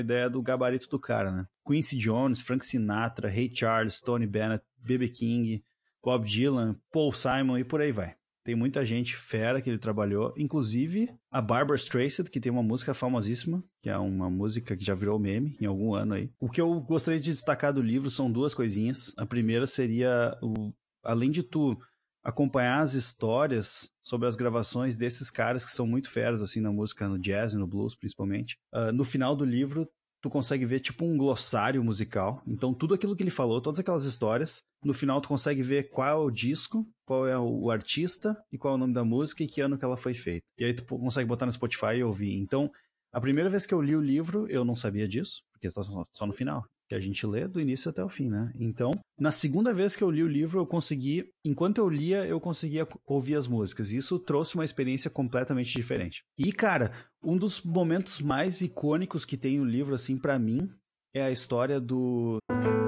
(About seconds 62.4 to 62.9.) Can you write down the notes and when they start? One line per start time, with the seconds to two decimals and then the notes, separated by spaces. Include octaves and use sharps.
62.49 A2 B3
62.65 A3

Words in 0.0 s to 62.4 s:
ideia do gabarito do cara, né? Quincy Jones, Frank Sinatra, Ray Charles, Tony Bennett, B.B. King, Bob Dylan, Paul Simon e por aí vai. Tem muita gente fera que ele trabalhou, inclusive a Barbara Streisand, que tem uma música famosíssima, que é uma música que já virou meme em algum ano aí. O que eu gostaria de destacar do livro são duas coisinhas. A primeira seria o além de tu acompanhar as histórias sobre as gravações desses caras que são muito feras assim na música, no jazz e no blues principalmente. Uh, no final do livro tu consegue ver tipo um glossário musical. Então tudo aquilo que ele falou, todas aquelas histórias, no final tu consegue ver qual é o disco, qual é o artista e qual é o nome da música e que ano que ela foi feita. E aí tu consegue botar no Spotify e ouvir. Então, a primeira vez que eu li o livro, eu não sabia disso, porque está só no final que a gente lê do início até o fim, né? Então, na segunda vez que eu li o livro, eu consegui, enquanto eu lia, eu conseguia ouvir as músicas. E isso trouxe uma experiência completamente diferente. E, cara, um dos momentos mais icônicos que tem o livro, assim, para mim, é a história do,